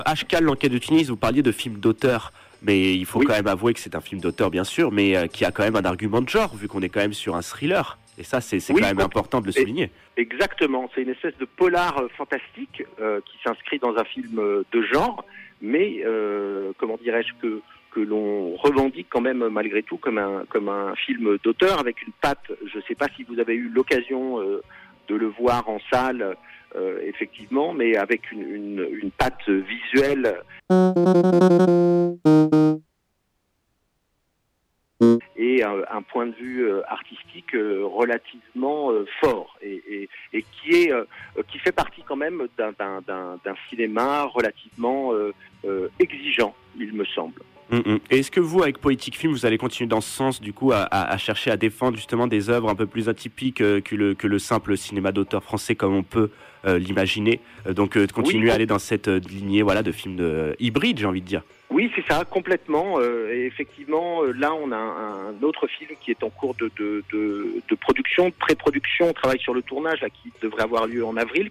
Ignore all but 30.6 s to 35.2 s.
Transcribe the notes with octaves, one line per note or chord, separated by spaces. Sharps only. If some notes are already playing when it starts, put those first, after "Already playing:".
F#3
F3
F#3
F3
F#3
F3
F#3
F3
F#3
F3
D#3
D#3
A#2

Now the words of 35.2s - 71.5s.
et un, point de vue euh, artistique euh, relativement euh, fort et, et, et qui est qui fait partie quand même d'un cinéma relativement exigeant, il me semble. Mm, mm. Et est-ce que vous, avec Poetic Film, vous allez continuer dans ce sens, du coup, à, à- à chercher à défendre justement des œuvres un peu plus atypiques euh, que, le, que le simple cinéma d'auteur français comme on peut euh, l'imaginer? Euh, Donc, de continuer Oui. à aller dans cette lignée voilà, de films de, hybrides, j'ai envie de dire. Oui, c'est ça, complètement. Et effectivement, là, on a un, un autre film qui est en cours de, de, de, de production, de pré-production. On travaille sur le tournage, là, qui devrait avoir lieu en avril,